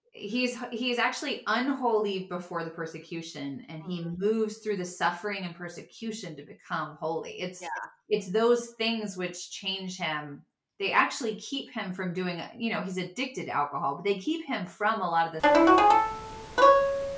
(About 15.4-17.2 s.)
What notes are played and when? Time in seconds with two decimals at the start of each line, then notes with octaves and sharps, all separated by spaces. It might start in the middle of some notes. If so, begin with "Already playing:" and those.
15.43 D4
15.55 E4
15.67 F#4
15.78 G#4
15.90 A4
16.58 B4
16.62 C#5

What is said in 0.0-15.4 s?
he's he's actually unholy before the persecution, and he Mhm. moves through the suffering and persecution to become holy. It's Yeah. it's those things which change him. They actually keep him from doing. You know, he's addicted to alcohol, but they keep him from a lot of the